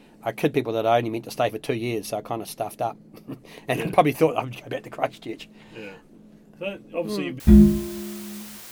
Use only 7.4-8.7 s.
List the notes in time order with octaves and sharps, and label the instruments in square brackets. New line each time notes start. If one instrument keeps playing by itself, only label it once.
[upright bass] G#3 F4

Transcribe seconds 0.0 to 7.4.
I kid people that I only meant to stay for two years, so I kind of stuffed up, and Yeah. probably thought I would go back to Christchurch. Yeah. So obviously, Hmm.